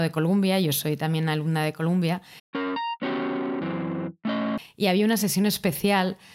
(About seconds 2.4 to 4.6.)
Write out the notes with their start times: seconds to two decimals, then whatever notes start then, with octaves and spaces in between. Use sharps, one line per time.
2.55 C#4 A#4
2.76 A#5
3.02 B3 C#4 F#4 G4
3.61 F#2 E3 C4
4.25 A3 C#4 D#5